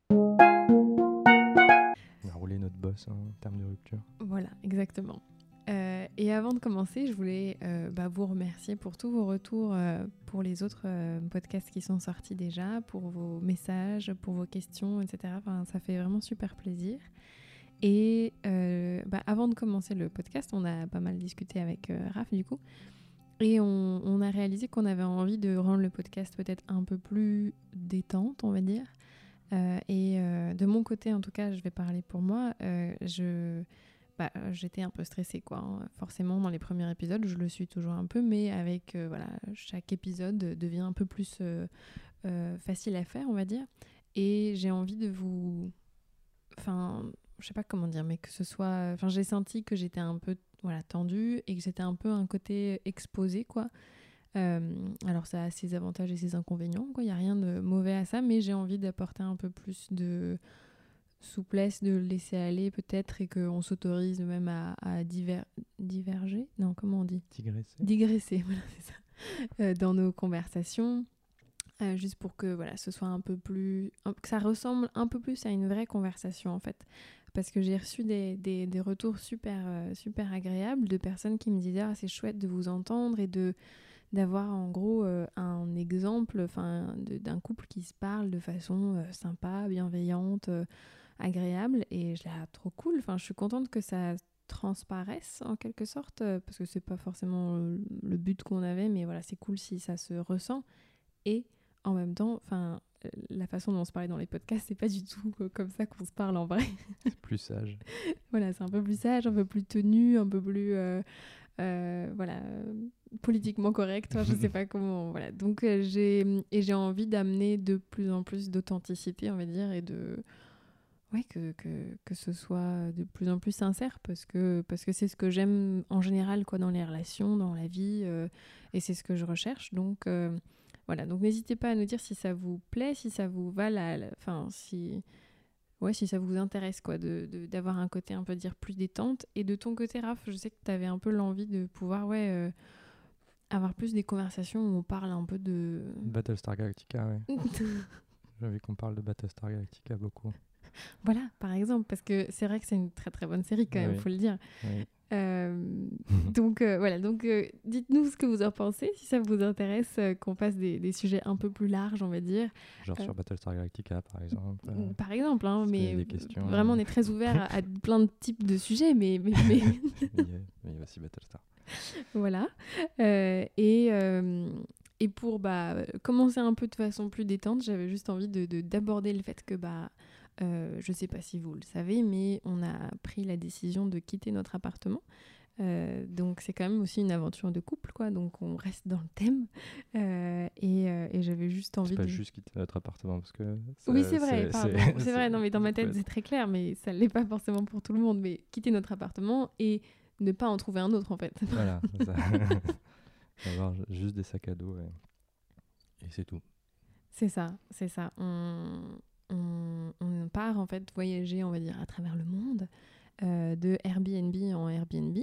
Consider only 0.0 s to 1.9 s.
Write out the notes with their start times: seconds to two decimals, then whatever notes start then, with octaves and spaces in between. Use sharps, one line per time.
0.10 G#3
0.39 F4 F5 G#5
0.69 A#3
0.98 F4
1.26 A#3 F#5 A#5
1.55 F4 F#5
1.69 F5 G#5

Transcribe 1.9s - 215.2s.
On a roulé notre boss hein, en termes de rupture. Voilà, exactement. Euh, et avant de commencer, je voulais euh, bah, vous remercier pour tous vos retours euh, pour les autres podcasts qui sont sortis déjà, pour vos messages, pour vos questions, etc. Enfin, ça fait vraiment super plaisir. Et euh, bah, avant de commencer le podcast, on a pas mal discuté avec euh, Raph du coup. Et on, a réalisé qu'on avait envie de rendre le podcast peut-être un peu plus détente, on va dire. Euh, et de mon côté, en tout cas, je vais parler pour moi. bah, j'étais un peu stressée, quoi. hein. Forcément, dans les premiers épisodes, je le suis toujours un peu, mais avec voilà, chaque épisode devient un peu plus facile à faire, on va dire. Et j'ai envie de vous, enfin, je sais pas comment dire, mais que ce soit, enfin, j'ai senti que j'étais un peu voilà tendue et que c'était un peu un côté exposé, quoi. Euh, alors ça a ses avantages et ses inconvénients, quoi. Il y a rien de mauvais à ça, mais j'ai envie d'apporter un peu plus de souplesse, de laisser aller peut-être et qu'on s'autorise même à, à diver- diverger. Non, comment on dit? Digresser. digresser, voilà, c'est ça, euh, dans nos conversations, euh, juste pour que voilà, ce soit un peu plus, que ça ressemble un peu plus à une vraie conversation en fait, parce que j'ai reçu des, des- des retours super euh, super agréables de personnes qui me disaient ah c'est chouette de vous entendre et de d'avoir en gros euh, un exemple, d'un couple qui se parle de façon sympa, bienveillante, agréable, et je l'ai trop cool. Enfin, je suis contente que ça transparaissent en quelque sorte parce que c'est pas forcément le but qu'on avait mais voilà c'est cool si ça se ressent et en même temps enfin la façon dont on se parlait dans les podcasts c'est pas du tout comme ça qu'on se parle en vrai. C'est plus sage. voilà c'est un peu plus sage un peu plus tenu un peu plus euh, euh, voilà politiquement correct enfin, je sais pas comment voilà. Donc euh, j'ai et j'ai envie d'amener de plus en plus d'authenticité on va dire et de ouais que, que, que ce soit de plus en plus sincère parce que parce que c'est ce que j'aime en général quoi dans les relations dans la vie et c'est ce que je recherche. Donc voilà donc n'hésitez pas à nous dire si ça vous plaît si ça vous va la la- enfin si ouais si ça vous intéresse quoi de de- d'avoir un côté un peu dire plus détente et de ton côté Raph je sais que tu avais un peu l'envie de pouvoir ouais euh, avoir plus des conversations où on parle un peu de Battlestar Galactica, ouais. J'ai envie qu'on parle de Battlestar Galactica beaucoup. Voilà, par exemple, parce que c'est vrai que c'est une très très bonne série quand même, Oui. faut le dire. Oui. Euh, donc euh, voilà, donc euh, dites-nous ce que vous en pensez, si ça vous intéresse qu'on fasse des, des sujets un peu plus larges, on va dire. Genre sur Battlestar Galactica, par exemple. Par exemple, hein, mais questions, vraiment on est très ouvert à, à plein de types de sujets, mais, mais, mais mais il y a- aussi Battlestar. voilà. Et, et pour bah, commencer un peu de façon plus détente, j'avais juste envie de- de- d'aborder le fait que, bah, euh, je sais pas si vous le savez, mais on a pris la décision de quitter notre appartement. Euh, donc c'est quand même aussi une aventure de couple, quoi. Donc on reste dans le thème. Euh, et euh, et j'avais juste envie C'est pas de... juste quitter notre appartement parce que. ça- Oui, c'est vrai, c'est- vrai, non, mais dans ma tête, c'est très clair, mais ça l'est pas forcément pour tout le monde. Mais quitter notre appartement et ne pas en trouver un autre, en fait. Voilà, ça. Avoir juste des sacs à dos et, et c'est tout. C'est ça, c'est ça. On, on, on part en fait voyager, on va dire, à travers le monde, euh, de Airbnb en Airbnb.